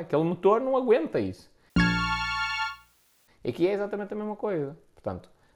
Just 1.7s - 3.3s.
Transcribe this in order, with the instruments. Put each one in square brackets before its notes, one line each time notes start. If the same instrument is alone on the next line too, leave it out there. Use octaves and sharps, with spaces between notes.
[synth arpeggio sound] A#1 G#6 [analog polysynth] A5 C#6 F6